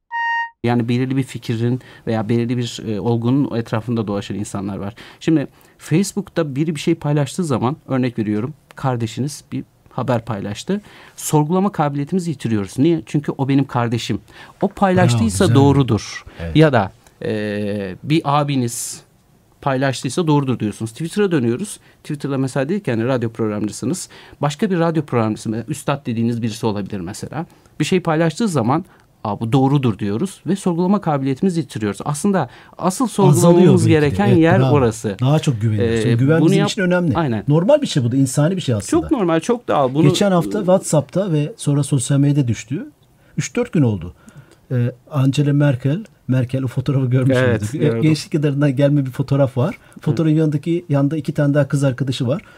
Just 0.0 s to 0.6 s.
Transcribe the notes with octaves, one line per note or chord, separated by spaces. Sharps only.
A#5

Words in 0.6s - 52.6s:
Yani belirli bir fikrin veya belirli bir e, olgunun etrafında dolaşan insanlar var. Şimdi Facebook'ta biri bir şey paylaştığı zaman örnek veriyorum. Kardeşiniz bir haber paylaştı. Sorgulama kabiliyetimizi yitiriyoruz. Niye? Çünkü o benim kardeşim. O paylaştıysa güzel. doğrudur. Evet. Ya da e, bir abiniz paylaştıysa doğrudur diyorsunuz. Twitter'a dönüyoruz. Twitter'da mesela dedik yani radyo programcısınız. Başka bir radyo programcısı, üstad dediğiniz birisi olabilir mesela. Bir şey paylaştığı zaman Aa, bu doğrudur diyoruz ve sorgulama kabiliyetimizi yitiriyoruz. Aslında asıl sorgulamamız gereken Evet, yer bravo. orası. Daha çok güveniyoruz. Ee, güven bunu bizim yap- için önemli. Aynen. Normal bir şey bu da insani bir şey aslında. Çok normal, çok doğal. Bunu Geçen hafta WhatsApp'ta ve sonra sosyal medyada düştü. 3-4 gün oldu. Ee, Angela Merkel, Merkel o fotoğrafı görmüş Evet, müydük? Gençlik yıllarından gelme bir fotoğraf var. Fotoğrafın yanındaki yanda iki tane daha kız arkadaşı var.